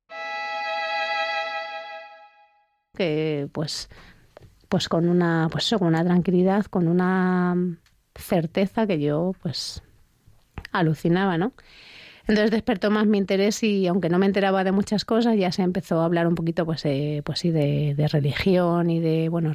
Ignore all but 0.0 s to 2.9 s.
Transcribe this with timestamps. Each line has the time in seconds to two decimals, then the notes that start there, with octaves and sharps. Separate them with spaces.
0.12 E5 G#5